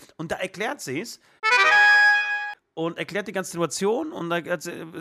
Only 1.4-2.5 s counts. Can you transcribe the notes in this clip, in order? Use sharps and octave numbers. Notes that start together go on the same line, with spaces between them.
A4
B4
G4
D#5
G#5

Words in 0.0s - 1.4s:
Und da erklärt sie es